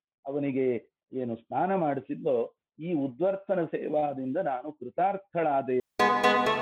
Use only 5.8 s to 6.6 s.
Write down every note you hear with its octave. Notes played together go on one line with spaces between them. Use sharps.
G#3 B3
G#3 B3
A3